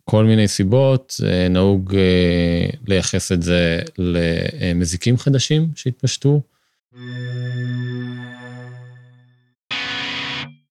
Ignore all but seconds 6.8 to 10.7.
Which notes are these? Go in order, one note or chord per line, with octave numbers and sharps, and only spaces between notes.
B2 A6
C#3 B3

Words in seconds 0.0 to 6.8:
כל מיני סיבות, אה, נהוג אה, לייחס את זה למזיקים חדשים שהתפשטו,